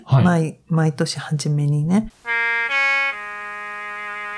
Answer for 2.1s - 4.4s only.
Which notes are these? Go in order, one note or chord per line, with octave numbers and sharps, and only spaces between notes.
A#3
C#4
G#3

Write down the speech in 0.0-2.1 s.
はい、毎、毎年初めにね。